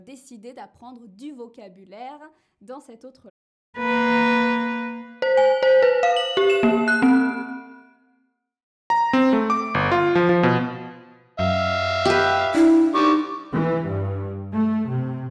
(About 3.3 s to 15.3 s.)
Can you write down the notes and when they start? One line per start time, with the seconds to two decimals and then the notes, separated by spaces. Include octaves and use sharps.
3.78 A#3 B4
5.22 C5
5.37 G#5
5.63 C5
5.82 B4
6.03 F5
6.16 F#7
6.37 G4
6.50 E7
6.63 A#3
6.88 F#6
7.02 C4
8.90 A#5
9.13 C4
9.33 A3
9.50 D6
9.74 G1
9.92 F4
10.15 F3
10.29 F3
10.43 B2
11.39 F#2 E5 F5
12.05 G4 B4
12.55 D4 E4
12.95 G3 D#4 C#6 D6
13.53 E3
13.86 G2
14.53 A3
14.89 C3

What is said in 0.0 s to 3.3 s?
décider d'apprendre du vocabulaire dans cette autre